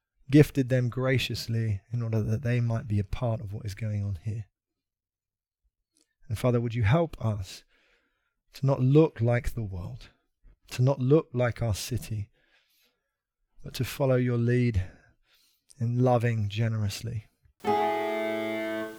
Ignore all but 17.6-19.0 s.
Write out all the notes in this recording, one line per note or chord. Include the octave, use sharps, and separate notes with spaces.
E4 F#4 G#4 A4